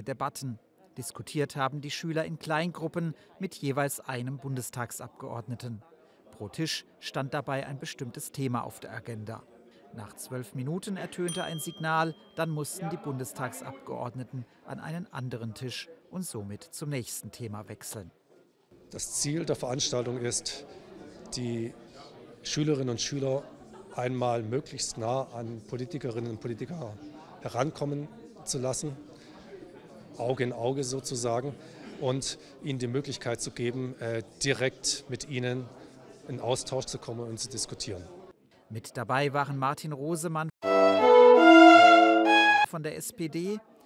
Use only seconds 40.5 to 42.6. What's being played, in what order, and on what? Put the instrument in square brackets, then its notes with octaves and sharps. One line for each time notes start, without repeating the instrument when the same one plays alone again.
[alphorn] G2 [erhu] E5
[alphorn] B3 [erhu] A4
[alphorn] E4 [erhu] F5
[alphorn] A2
[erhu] G#5